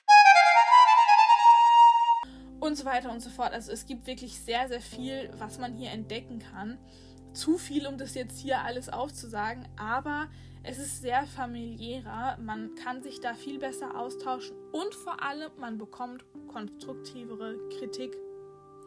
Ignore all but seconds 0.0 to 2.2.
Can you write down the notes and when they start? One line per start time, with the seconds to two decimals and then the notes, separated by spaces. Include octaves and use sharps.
0.08 G#5
0.24 G5
0.34 F5
0.45 F5
0.55 A#5
0.67 A#5
0.70 B5
0.86 A5
0.96 A#5
1.07 G#5
1.17 A5
1.28 A#5
1.38 A#5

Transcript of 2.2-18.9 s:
und so weiter und so fort. Also es gibt wirklich sehr, sehr viel, was man hier entdecken kann. Zu viel, um das jetzt hier alles aufzusagen, aber es ist sehr familiärer. Man kann sich da viel besser austauschen und vor allem man bekommt konstruktivere Kritik.